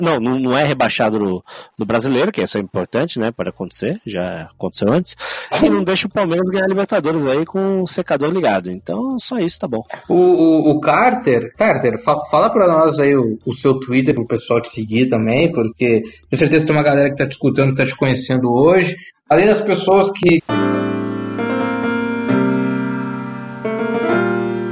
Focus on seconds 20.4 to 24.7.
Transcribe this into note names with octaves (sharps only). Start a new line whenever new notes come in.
A2 G3 D4
C4
D4
A#3
C4
A#3
A#3
C3 G3
A3
A#3
A#3
E4
A#2 G3 F4